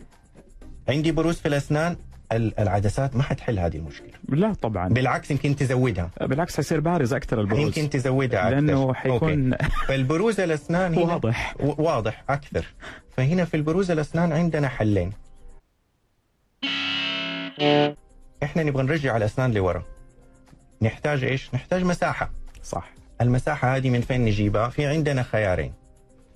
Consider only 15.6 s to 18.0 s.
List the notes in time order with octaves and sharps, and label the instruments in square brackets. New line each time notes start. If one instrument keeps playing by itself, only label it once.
[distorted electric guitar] C#4 E5
[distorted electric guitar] A2 F#3 [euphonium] D3